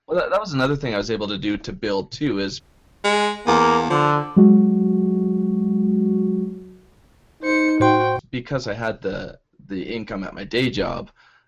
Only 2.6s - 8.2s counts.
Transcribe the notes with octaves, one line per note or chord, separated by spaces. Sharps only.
G#3
E2 A#3
D3 F3
F#3 G#3 F#4
D#4 C5 C#7
A2 F#4 C5 G5 C6